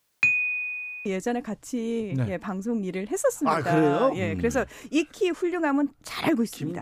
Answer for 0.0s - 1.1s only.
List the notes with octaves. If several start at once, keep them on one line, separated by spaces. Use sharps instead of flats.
D#7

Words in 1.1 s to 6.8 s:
예전에 같이 네. 예, 방송 일을 했었습니다. 아, 그래요? 예, 음. 그래서 익히 훌륭함은 잘 알고 있습니다.